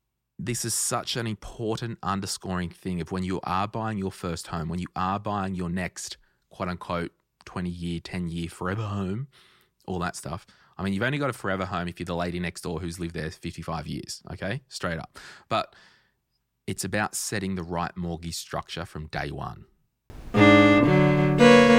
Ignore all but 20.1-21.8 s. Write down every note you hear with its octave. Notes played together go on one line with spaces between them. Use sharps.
G#2 D4
D3 F#3
A#3 B4 C#5